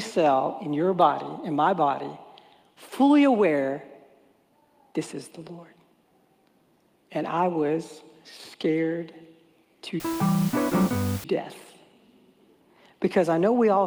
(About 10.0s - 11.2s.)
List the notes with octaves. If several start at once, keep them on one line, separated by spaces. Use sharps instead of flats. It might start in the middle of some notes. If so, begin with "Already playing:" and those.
E4
E3 G3 G5
B3 D4 E4 G4 B4 C#5
F#3 G3 A3 C4 D4 F4
G2 B2 B3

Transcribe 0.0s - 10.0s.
cell in your body, in my body, fully aware this is the Lord. And I was scared to